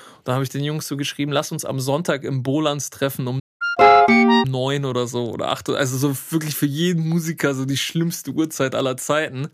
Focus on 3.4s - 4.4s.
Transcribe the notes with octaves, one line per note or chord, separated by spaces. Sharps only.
F6
G#4 C5 F5 E6
A#3 G4 C#7
A#5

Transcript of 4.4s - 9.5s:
neun oder so oder acht. Also so wirklich für jeden Musiker so die schlimmste Uhrzeit aller Zeiten.